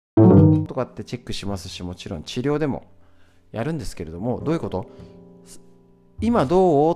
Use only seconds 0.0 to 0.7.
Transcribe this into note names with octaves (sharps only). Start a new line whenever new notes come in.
A2
F#3
G2
D#3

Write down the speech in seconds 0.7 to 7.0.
とかってチェックしますしもちろん治療でも。やるんですけれどもどういうこと？今どう？